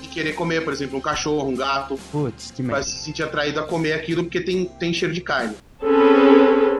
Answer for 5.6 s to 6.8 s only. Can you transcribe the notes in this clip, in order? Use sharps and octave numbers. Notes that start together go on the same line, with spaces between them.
C4 C#4 G#4 A4 B4